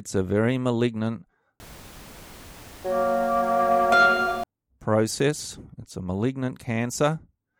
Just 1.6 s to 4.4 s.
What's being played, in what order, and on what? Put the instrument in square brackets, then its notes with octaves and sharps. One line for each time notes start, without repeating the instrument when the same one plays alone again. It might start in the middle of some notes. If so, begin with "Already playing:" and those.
[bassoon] F#3 [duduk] A#3
[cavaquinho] F5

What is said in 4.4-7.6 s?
process, it's a malignant cancer.